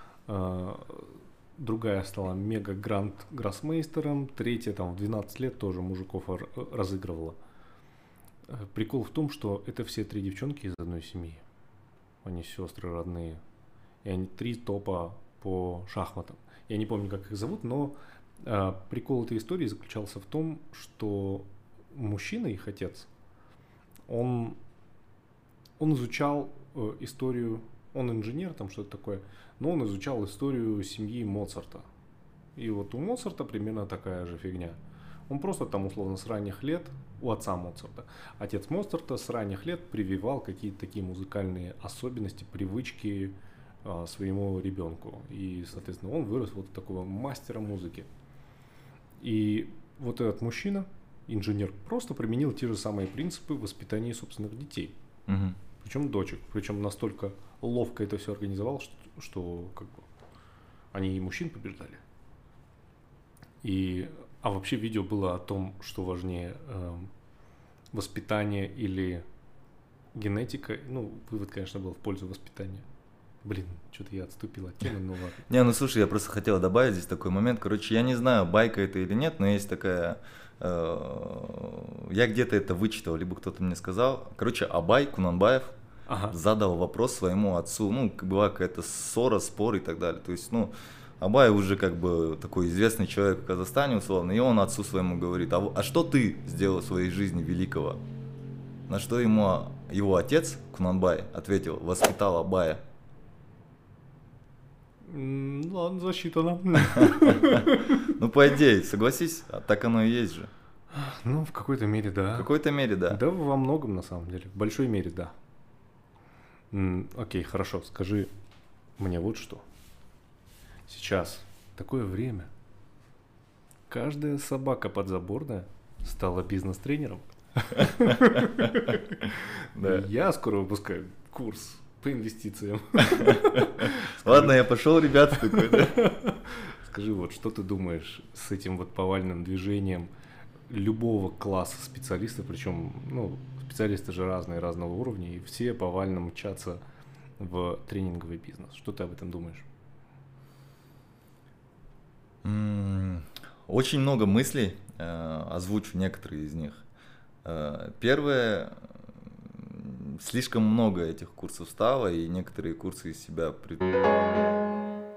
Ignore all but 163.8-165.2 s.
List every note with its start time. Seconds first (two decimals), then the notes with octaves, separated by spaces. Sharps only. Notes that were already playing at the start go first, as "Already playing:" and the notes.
Already playing: F#2
163.93 B4
164.03 G#3 G#4 C#5
164.35 G#3